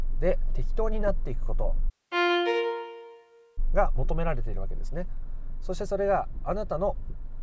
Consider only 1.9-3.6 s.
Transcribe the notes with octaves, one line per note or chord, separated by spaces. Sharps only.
F4
A#4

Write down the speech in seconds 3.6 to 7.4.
が求められているわけですね。そしてそれがあなたの